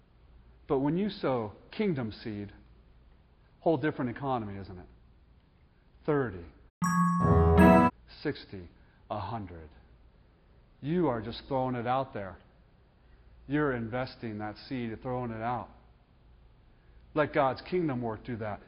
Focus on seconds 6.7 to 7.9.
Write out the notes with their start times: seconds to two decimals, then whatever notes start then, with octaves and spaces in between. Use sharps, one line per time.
6.82 F3 C#6 G#6
7.20 E2
7.58 F#3 B3 E4 G#6 E7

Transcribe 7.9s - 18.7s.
60, 100. You are just throwing it out there. You're investing that seed, throwing it out. Let God's kingdom work do that.